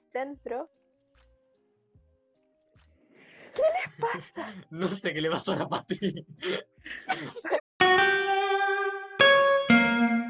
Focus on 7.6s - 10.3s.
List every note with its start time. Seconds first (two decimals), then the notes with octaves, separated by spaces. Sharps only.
7.81 F#4
7.98 G4
9.21 C#5
9.70 A#3